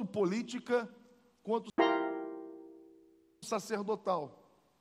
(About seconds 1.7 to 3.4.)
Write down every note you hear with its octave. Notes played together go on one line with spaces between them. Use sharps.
E4 F4 G4 A#4 A#5 C6